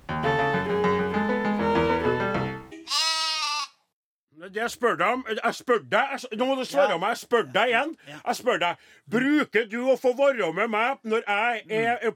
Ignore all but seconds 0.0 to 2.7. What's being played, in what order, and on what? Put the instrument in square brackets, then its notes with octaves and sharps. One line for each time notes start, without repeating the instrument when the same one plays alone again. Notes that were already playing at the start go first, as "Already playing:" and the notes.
[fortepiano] D#2
[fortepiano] C#3 [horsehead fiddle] A4
[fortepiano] C#3
F#2
[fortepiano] F#2 [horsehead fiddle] G#4
[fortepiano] F#2
F#2
[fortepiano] G#3 [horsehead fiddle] A4
[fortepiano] B3
G#3
[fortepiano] E2 [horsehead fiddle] A#4
[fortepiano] E2
B3
[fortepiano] B2 [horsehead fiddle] A4
[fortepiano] G3
C2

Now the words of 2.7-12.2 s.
Det jeg spør deg om Jeg spør deg jeg, Nå må du svare Ja. meg. Jeg spør deg igjen. Jeg spør deg Bruker du å få være med meg når jeg er Mm.